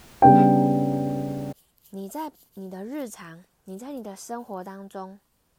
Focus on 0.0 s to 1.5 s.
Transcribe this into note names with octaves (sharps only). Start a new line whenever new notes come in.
C#3 G3 B3 D4 G5